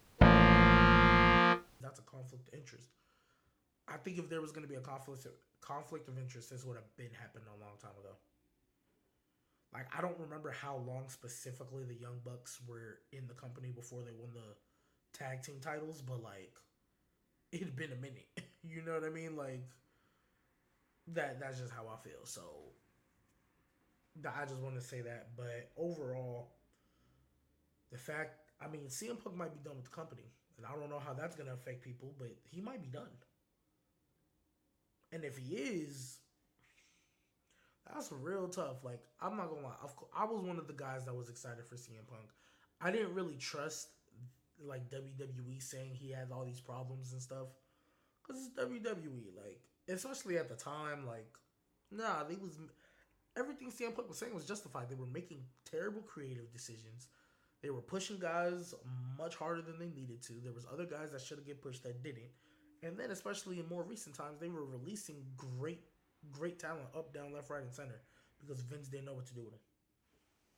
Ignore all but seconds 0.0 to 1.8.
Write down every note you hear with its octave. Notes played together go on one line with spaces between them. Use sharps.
A1 F3 A#3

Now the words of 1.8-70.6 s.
That's a conflict of interest. I think if there was going to be a conflict conflict of interest, this would have been happened a long time ago. Like I don't remember how long specifically the Young Bucks were in the company before they won the tag team titles, but like it had been a minute. you know what I mean? Like that that's just how I feel. So I just want to say that. But overall, the fact I mean CM Punk might be done with the company. And I don't know how that's gonna affect people, but he might be done. And if he is, that's real tough. Like I'm not gonna lie, course, I was one of the guys that was excited for CM Punk. I didn't really trust like WWE saying he had all these problems and stuff, cause it's WWE. Like especially at the time, like nah, they was everything CM Punk was saying was justified. They were making terrible creative decisions. They were pushing guys much harder than they needed to. There was other guys that should have get pushed that didn't. And then, especially in more recent times, they were releasing great, great talent up, down, left, right, and center because Vince didn't know what to do with it.